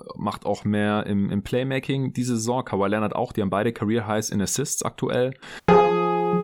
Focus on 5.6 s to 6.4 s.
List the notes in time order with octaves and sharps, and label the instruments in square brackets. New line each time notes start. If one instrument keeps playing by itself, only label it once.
[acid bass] F3 [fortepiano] G#4